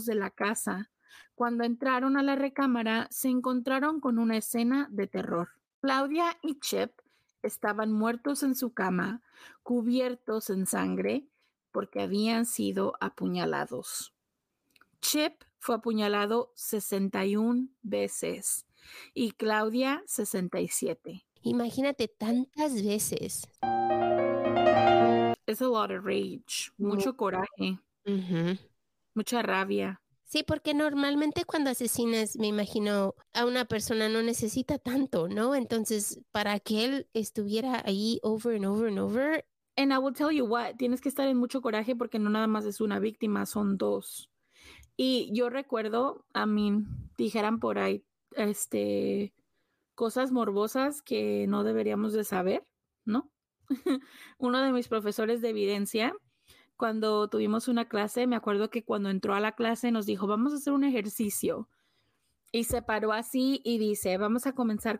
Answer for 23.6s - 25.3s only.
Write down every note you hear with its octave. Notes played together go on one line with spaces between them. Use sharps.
A#2 G5
A#2 D#5
F5
D#5
C4 C#5
A#2 D#5
F5
D#5
A#2 G5
F5
A#3